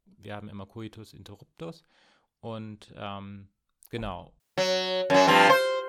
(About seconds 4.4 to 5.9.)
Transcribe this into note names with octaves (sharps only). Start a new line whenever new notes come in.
F#3
F#2 F#3
G2 F3 C4
C5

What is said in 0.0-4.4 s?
wir haben immer Coitus interruptus. Und ähm, genau.